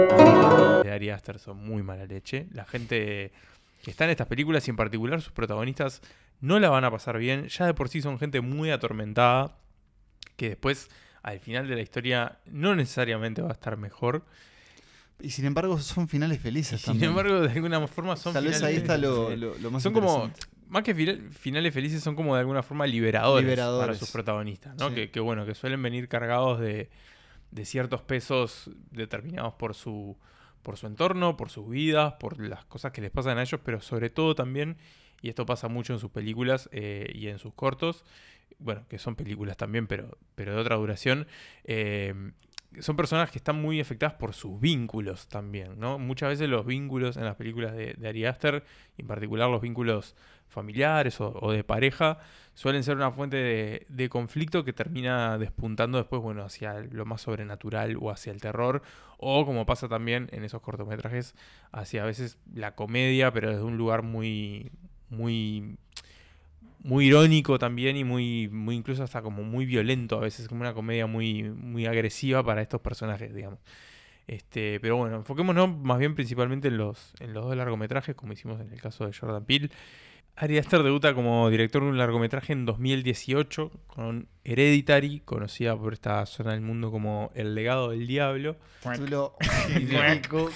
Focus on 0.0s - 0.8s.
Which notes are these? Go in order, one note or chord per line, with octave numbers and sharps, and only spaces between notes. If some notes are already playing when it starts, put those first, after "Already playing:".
Already playing: F#3
G#2
D#4
D#3 E4
F#4
G#2 A4
B4
F#3